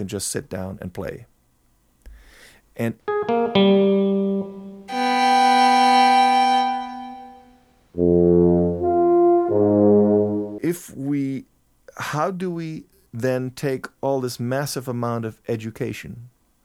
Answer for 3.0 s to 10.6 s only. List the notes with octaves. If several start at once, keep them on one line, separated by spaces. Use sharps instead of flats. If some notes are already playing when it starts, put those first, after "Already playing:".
G#4
A#3
G3
B3 G5
F2
F4
G#2